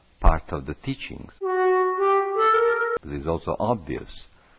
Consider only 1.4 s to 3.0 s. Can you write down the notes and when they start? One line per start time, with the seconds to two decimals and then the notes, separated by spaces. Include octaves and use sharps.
1.41 G4
1.45 F#4
1.98 G4
2.35 A4
2.53 A#4